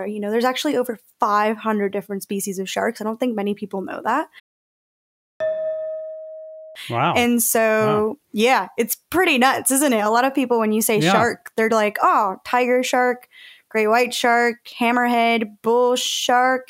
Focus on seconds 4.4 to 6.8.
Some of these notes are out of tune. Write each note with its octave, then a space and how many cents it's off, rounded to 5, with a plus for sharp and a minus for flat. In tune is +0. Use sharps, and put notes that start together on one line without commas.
D#5 +25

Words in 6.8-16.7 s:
Wow. And so, wow. yeah, it's pretty nuts, isn't it? A lot of people, when you say yeah. shark, they're like, oh, tiger shark, great white shark, hammerhead, bull shark.